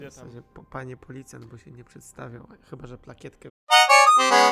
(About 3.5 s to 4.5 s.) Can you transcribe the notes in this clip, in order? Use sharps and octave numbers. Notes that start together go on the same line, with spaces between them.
D#5 F#5 A#5
C#5 D5 G#5
D#6
C4 G4
G#3 B3 C#4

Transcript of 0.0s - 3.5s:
idę w po, Panie policjant, bo się nie przedstawiał. Chyba, że plakietkę